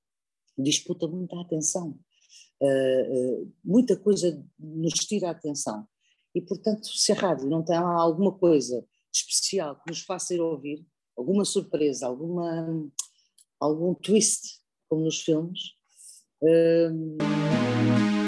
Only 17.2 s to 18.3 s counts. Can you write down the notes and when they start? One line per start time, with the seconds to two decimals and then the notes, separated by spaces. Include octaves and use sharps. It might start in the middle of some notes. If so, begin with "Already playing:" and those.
Already playing: D#3 G#3 D4
17.51 A#2 G#3 B3 D#4
17.96 G#3 D#4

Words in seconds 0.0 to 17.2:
disputa muita atenção, uh, muita coisa nos tira a atenção. E portanto, se a rádio não tem alguma coisa especial que nos faça ir ouvir, alguma surpresa, alguma, algum twist, como nos filmes,